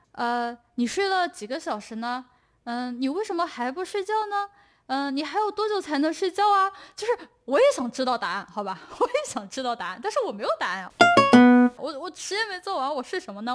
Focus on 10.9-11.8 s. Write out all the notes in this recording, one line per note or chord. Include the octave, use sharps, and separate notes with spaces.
F5
C#5
B3